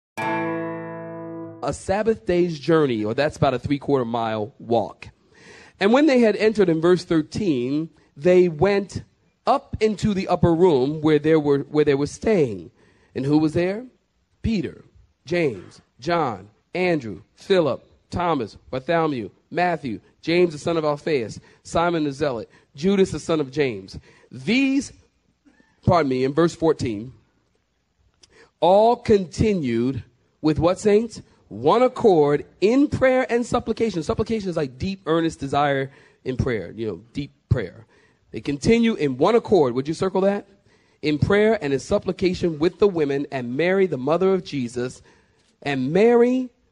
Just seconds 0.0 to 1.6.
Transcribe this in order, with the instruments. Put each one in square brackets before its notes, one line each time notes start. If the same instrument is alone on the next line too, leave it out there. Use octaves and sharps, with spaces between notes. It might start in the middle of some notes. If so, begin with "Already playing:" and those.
[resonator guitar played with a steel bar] A2 E3